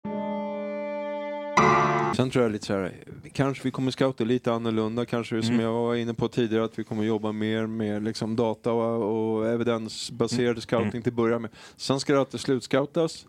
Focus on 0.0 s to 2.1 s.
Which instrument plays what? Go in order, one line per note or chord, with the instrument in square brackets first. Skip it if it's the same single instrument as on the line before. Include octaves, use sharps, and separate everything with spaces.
[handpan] G#3 [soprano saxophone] D4
[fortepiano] D2 [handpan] F4 A4 [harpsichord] B5 D6